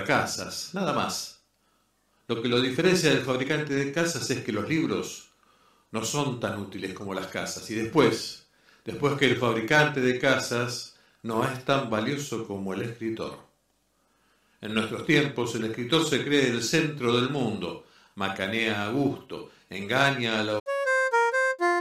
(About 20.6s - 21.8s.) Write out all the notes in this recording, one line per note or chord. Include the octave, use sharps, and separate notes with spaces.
C#5
C5
A#4
C5
F4